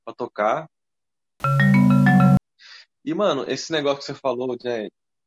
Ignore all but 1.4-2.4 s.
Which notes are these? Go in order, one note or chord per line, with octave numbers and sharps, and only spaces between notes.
C#3
G3
B3
C#3
F#3
C#3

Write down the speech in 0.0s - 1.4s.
tocar,